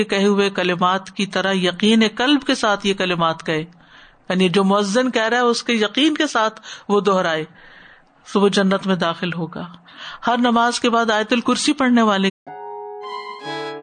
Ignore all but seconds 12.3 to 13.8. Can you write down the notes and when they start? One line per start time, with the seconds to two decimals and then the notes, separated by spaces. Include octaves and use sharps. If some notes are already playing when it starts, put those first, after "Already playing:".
12.47 G#4 F#5 A#5
13.05 B5 C6
13.41 D3 E4 G#5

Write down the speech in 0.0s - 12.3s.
کہے ہوئے کلمات کی طرح یقین کلب کے ساتھ یہ کلمات کہے یعنی جو مؤزن کہہ رہا ہے، اس کے یقین کے ساتھ وہ دوہرائے تو وہ جنت میں داخل ہوگا۔ ہر نماز کے بعد آیت الکرسی پڑھنے والے